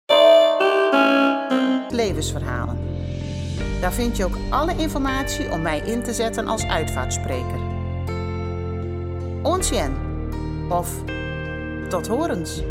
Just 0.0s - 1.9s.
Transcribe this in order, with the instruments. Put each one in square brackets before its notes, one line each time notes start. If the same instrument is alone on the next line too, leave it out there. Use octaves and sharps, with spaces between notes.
[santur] A3 D#4 C6 [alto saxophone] D5
[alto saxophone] G4
[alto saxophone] C#4 [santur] G#5
[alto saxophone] C4